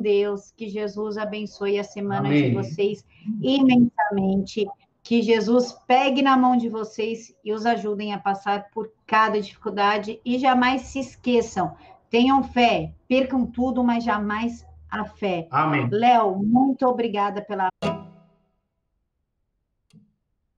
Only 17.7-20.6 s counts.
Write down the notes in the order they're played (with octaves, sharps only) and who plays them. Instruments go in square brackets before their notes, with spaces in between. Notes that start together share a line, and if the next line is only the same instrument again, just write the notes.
[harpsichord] E3 G3 B3 D#4 E4